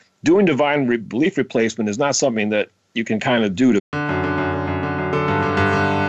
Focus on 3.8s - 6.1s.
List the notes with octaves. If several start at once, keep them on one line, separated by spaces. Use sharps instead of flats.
D3
F#2
D3
F#2
D3
F#2
D3
F#2
D3 A4
G2
D3
G2
D3